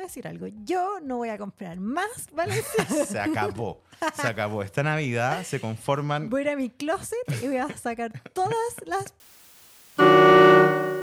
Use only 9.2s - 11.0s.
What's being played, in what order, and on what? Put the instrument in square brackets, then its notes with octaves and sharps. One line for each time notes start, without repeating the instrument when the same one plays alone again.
[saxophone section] D#3 F#3 D4 F4 F#4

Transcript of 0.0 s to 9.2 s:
a decir algo. Yo no voy a comprar más Valenciaga. Se acabó. Se acabó. Esta Navidad se conforman. Voy a ir a mi closet y voy a sacar todas las